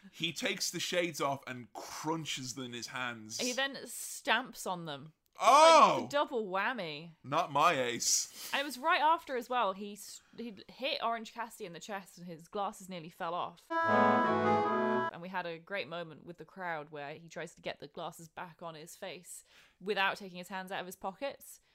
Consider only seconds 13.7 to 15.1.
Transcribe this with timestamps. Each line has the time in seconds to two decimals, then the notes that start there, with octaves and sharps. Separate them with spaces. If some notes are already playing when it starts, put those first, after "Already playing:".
Already playing: E4
13.84 A2 G#3 B3
14.23 G#2 E3 A3 F#4
14.43 G#4
14.62 B2 A3 E4